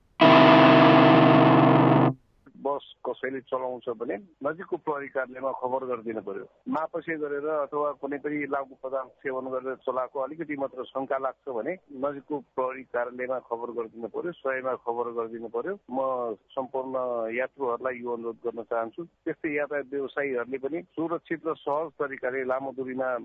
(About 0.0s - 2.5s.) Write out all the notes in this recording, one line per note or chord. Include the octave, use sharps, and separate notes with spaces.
C3 D#3 E4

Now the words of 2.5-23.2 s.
बस कसैले चलाउँछ भने नजिकको प्रहरी कार्यालयमा खबर गरिदिनु पर्यो। मापसे गरेर अथवा कुनै पनि लागु पदार्थ सेवन गरेर चलाएको अलिकति मात्र शङ्का लाग्छ भने नजिकको प्रहरी कार्यालयमा खबर गरिदिनु पर्यो स्वयंमा खबर गरिदिनु पर्यो। म सम्पूर्ण यात्रुहरूलाई यो अनुरोध गर्न चाहन्छु। त्यस्तै यातायात व्यवसायीहरूले पनि सुरक्षित र सहज तरिकाले लामो दूरीमा